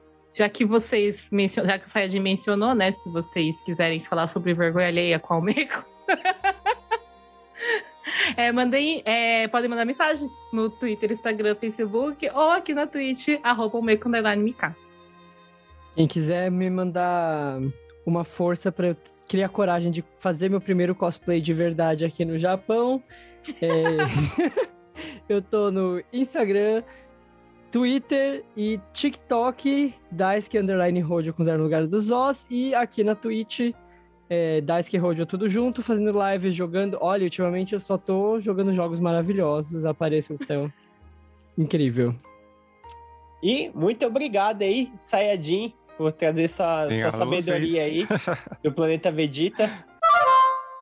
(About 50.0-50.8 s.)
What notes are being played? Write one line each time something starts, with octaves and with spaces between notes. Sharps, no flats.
E5
D6
F5
D5
C5